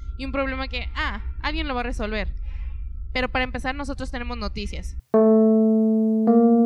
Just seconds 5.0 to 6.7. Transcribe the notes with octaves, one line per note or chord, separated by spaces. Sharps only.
A3
A#3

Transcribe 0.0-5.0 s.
y un problema que, ah, alguien lo va a resolver. Pero para empezar, nosotros tenemos noticias.